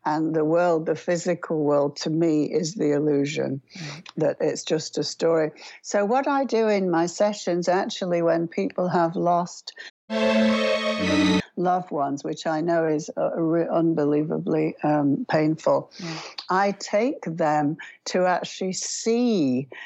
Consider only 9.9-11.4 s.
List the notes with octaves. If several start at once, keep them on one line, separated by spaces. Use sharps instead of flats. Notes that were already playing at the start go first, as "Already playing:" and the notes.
A3 C5 C#5 E5 A5
D#5 C#6
F#2 D4 D#4 A4 D#6 B6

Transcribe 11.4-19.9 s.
loved ones, which I know is uh, unbelievably um, painful, yeah. I take them to actually see